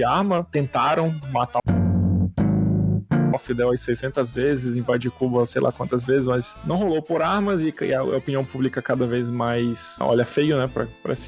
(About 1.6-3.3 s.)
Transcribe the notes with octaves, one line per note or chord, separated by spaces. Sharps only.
G#1 F#2 F3 A#3
G#1 G#2 F#3
D3 F3 A#3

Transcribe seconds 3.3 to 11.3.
o Fidel 600 vezes, invadir Cuba sei lá quantas vezes, mas não rolou por armas e a opinião pública cada vez mais olha feio, né, pra, pra esse